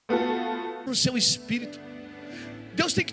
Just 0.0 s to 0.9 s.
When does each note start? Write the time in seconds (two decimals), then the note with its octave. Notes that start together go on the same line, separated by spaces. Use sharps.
0.09 A3 B3 F4 F#4 A4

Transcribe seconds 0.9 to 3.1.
no seu espírito. Deus tem que